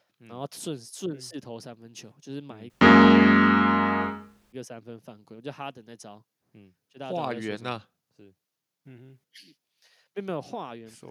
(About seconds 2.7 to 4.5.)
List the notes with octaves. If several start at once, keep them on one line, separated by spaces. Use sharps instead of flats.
F#2 G#3 A#3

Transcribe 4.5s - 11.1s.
个三分犯规。我觉得哈登那招，嗯，就大家化缘呐、嗯并没有化缘，